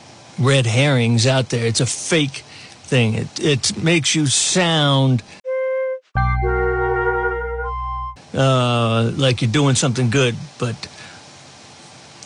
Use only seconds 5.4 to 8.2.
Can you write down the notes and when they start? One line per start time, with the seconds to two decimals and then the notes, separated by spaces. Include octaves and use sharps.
5.45 C5
6.15 B1 G5 D6 C7
6.42 F#4 A#4
7.64 C6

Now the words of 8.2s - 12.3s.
uh, like you're doing something good, but